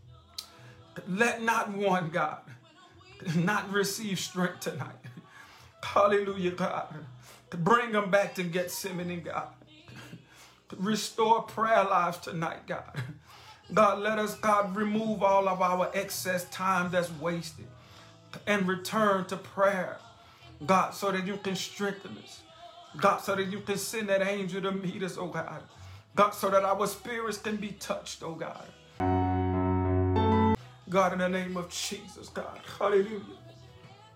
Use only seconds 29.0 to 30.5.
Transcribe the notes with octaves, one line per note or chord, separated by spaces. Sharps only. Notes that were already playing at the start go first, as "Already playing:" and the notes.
Already playing: F#2 F#5
F#3
F#2
F#2
A3 A5
B5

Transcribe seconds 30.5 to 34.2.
God, in the name of Jesus, God. Hallelujah.